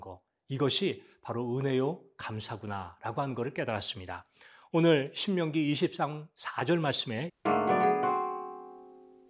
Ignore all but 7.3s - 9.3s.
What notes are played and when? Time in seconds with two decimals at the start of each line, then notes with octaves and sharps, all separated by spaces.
7.45 G#2 D3 A3 A#3
7.67 F#3 B3 D5
7.80 B3 G#4
8.03 C4 F#4